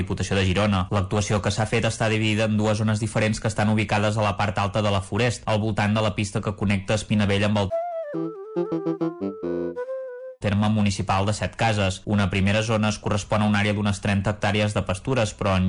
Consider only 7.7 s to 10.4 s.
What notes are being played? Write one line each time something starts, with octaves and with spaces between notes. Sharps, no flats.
E5
F5
E5
D5
E3 G4
A4
G4
A4
F3 G4
A4
E3
G4
E3
E3 F4
G2 A4
F2 B4
B4
C5
B4
C5